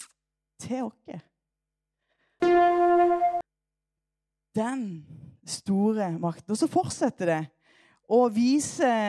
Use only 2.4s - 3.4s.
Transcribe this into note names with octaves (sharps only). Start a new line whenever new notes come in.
F4 F5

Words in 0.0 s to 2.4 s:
til oss.